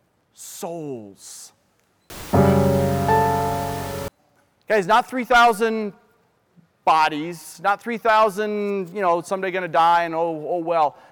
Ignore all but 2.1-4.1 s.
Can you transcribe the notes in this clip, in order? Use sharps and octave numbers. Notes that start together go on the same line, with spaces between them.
F#2 C#3 G3
A4 A5